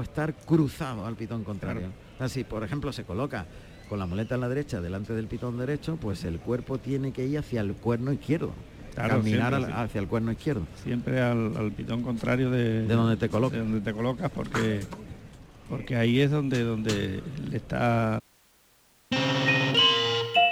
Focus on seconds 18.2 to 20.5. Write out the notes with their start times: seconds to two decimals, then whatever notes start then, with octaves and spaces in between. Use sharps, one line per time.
19.12 C#3 C4
19.46 A#6 D#7
19.74 A#4 C6 F7 F#7
20.34 F5 E7 F#7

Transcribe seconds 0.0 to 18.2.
estar cruzado al pitón contrario. Así, por ejemplo, se coloca con la muleta en la derecha delante del pitón derecho, pues el cuerpo tiene que ir hacia el cuerno izquierdo. Claro, caminar siempre, al- sí. hacia el cuerno izquierdo. Siempre al, al pitón contrario de, De donde te colocas. de donde te colocas porque porque ahí es donde donde le está